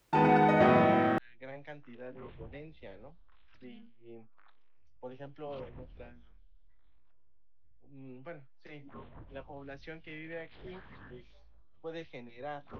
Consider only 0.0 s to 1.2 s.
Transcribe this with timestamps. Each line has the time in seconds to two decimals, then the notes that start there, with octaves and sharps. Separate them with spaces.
0.13 D#3 G#3 B3 A5
0.25 F#5
0.36 F#5
0.48 D#5
0.60 A2 F#3 B3 D#5